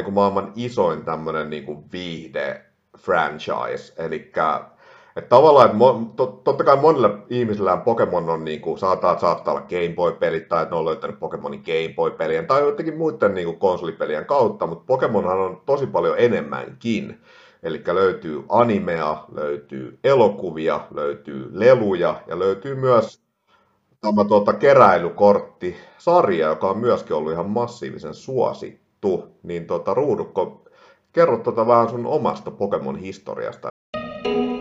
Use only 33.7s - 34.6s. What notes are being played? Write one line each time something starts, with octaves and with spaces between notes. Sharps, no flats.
D#5
B3 G#4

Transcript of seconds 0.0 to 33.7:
kuin maailman isoin tämmöinen niin kuin viihde franchise, eli että tavallaan, että mo, to, totta kai monille ihmisillä Pokemon on, niin kuin, saattaa, saattaa olla Game Boy-pelit, tai että ne on löytänyt Pokemonin Game Boy-pelien, tai jotenkin muiden niin kuin, konsolipelien kautta, mutta Pokemonhan on tosi paljon enemmänkin. Eli löytyy animea, löytyy elokuvia, löytyy leluja, ja löytyy myös tämä tuota, keräilykortti sarja, joka on myöskin ollut ihan massiivisen suosittu, niin tuota, Ruudukko, kerro tuota vähän sun omasta Pokemon-historiasta,